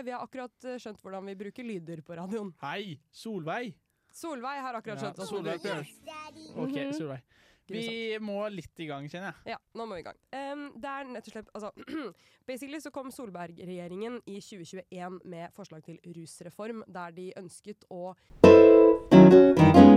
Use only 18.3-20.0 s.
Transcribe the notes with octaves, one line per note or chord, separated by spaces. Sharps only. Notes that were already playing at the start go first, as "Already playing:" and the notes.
E4 A4 B4 C5 D#5 E5
D#3 F#3 C#4 E4
C#4 F#4
G2 D#3 E3
G#3 B3 C#4 D#4 F4